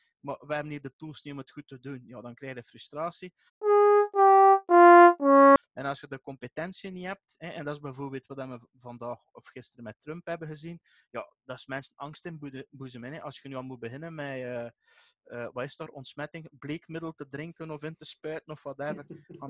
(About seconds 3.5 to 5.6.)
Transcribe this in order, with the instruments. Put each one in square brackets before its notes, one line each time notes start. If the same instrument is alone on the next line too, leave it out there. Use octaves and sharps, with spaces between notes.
[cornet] G#4
G4
F4
C#4